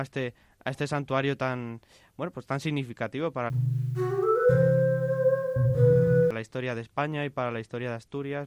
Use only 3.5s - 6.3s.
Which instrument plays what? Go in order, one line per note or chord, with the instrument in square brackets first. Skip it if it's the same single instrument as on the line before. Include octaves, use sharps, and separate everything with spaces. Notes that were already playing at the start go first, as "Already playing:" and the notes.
Already playing: [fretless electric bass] B2 D3
[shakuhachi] F#4
G4
A4
B4
[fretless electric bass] C3 E3 [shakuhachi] C5
[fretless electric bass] B2
C3
[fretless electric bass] B2 D3 [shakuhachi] B4
[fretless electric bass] C3 E3
C3 E3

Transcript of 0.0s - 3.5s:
este, a este santuario tan, bueno, pues tan significativo para